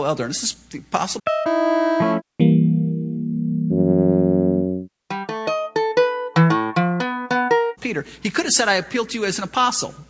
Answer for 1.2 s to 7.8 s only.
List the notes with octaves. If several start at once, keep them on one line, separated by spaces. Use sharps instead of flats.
D#5 E5
D#4 E4
F3 A3 C#4
E3 G3 A#3
F#2
G3
A3
D#5
A4
B4
E3
A2
F3
B3
B3
A#4